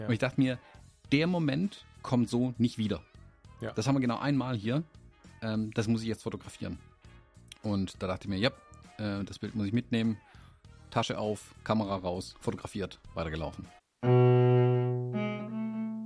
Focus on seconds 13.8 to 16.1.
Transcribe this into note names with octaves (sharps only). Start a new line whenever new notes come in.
B2
G#3
A3